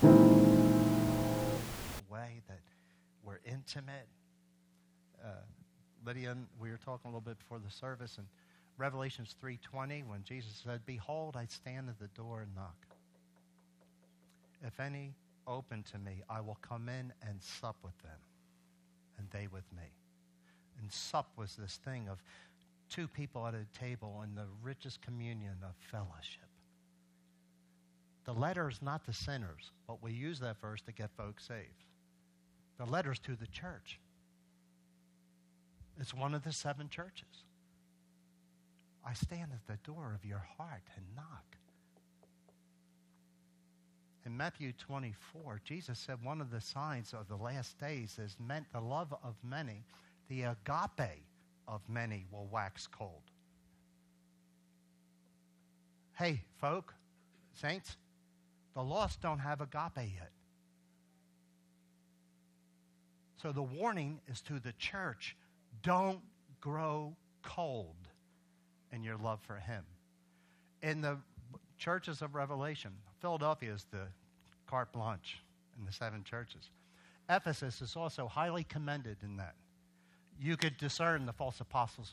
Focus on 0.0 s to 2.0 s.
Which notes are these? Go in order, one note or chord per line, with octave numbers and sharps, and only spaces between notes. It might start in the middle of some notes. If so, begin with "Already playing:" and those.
A#2 D#3 E3 G#3 C4 E4